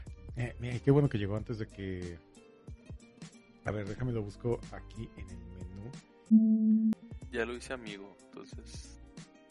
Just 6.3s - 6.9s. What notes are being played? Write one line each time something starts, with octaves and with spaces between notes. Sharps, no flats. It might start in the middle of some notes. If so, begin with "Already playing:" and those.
Already playing: A3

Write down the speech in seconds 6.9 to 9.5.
Ya lo hice amigo, entonces.